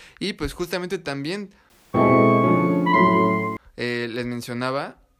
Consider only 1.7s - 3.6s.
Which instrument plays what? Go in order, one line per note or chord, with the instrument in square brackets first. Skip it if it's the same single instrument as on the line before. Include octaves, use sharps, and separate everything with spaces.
[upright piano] B2 G#3 C4 E4 A4 [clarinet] C#6
[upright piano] D3 F3 A3 C#4
[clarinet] B5
[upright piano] A2 F#3 A3 C#4 E4 [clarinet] C6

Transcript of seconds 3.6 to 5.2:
eh, les mencionaba